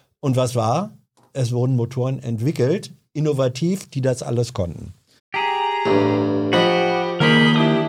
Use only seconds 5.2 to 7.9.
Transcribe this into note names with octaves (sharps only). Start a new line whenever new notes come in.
G4 G#4 A#5
A1 G2
F3 F#4 G4 D#5 B5
D#3 A#3 G#4 A#4 C5 B5
D4 E4 G4 D#6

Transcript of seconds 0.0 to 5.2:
Und was war? Es wurden Motoren entwickelt, innovativ, die das alles konnten.